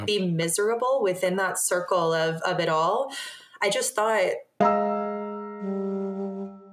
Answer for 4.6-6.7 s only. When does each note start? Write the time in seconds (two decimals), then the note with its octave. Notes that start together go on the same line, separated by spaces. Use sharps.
4.61 G#3 F5 A#5 E6
5.61 G3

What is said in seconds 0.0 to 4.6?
be miserable within that circle of of it all, I just thought